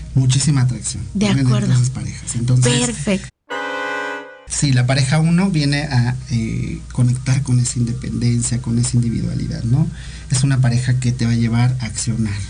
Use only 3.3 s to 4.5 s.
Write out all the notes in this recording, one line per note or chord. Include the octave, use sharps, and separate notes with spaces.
C#3 D4 B4 C5